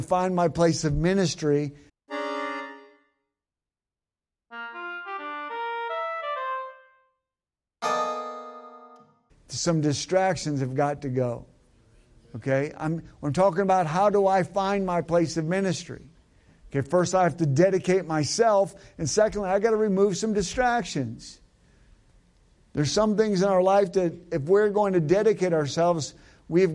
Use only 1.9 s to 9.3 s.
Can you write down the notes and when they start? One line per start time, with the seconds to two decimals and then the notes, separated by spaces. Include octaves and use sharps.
2.10 C#4 D4 G#4 D5 A#5
4.52 A#3
4.74 F4
5.06 G4
5.19 D4
5.50 A#4
5.89 E5
6.23 D5
6.36 C5
7.82 A#3 B3 A4 D5 D#5 G#5